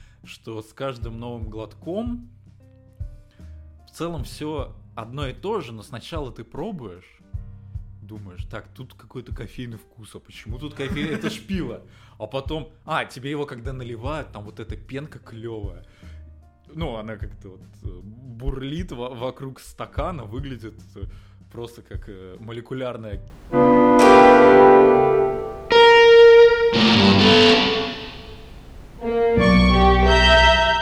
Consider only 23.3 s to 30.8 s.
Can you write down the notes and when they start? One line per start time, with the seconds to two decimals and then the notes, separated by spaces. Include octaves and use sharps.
23.53 C#3 B3 D4 F4 B4
23.99 A3 A#3 G4
25.72 A#4
26.74 A2 A#3
26.95 G2
27.19 B3 A4
29.01 A#3
29.37 B1 D5 C#6
29.71 G4
30.05 E5 A#5 G6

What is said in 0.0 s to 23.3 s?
Что с каждым новым глотком в целом все одно и то же, но сначала ты пробуешь, думаешь, так, тут какой-то кофейный вкус, а почему тут кофейный, это ж пиво. А потом, а, тебе его когда наливают, там вот эта пенка клевая. Ну, она как-то вот э, бурлит во- вокруг стакана, выглядит э, просто как э, молекулярная